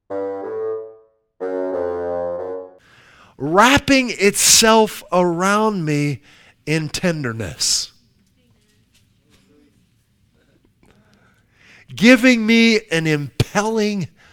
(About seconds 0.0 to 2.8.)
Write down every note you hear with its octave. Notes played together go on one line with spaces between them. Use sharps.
G2
A2
F#2
F2
F#2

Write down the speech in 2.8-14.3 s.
Wrapping itself around me in tenderness. Giving me an impelling